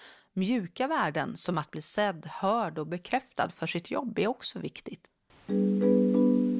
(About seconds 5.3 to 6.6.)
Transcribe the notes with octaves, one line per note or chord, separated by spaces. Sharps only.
G3 B3 D4 G#4 B4
G3 B3 D4 G#4 B4
G3 B3 D4 G#4 B4